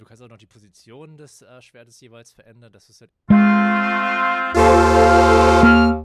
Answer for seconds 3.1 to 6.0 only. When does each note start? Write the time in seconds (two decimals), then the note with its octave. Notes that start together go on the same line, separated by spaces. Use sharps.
3.30 G#3 A3 C4 F4
4.54 D#2 F4 A4 C5 F5
5.63 A#3 F6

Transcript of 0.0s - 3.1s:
Du kannst auch noch die Position des äh, Schwertes jeweils verändern, dass du es halt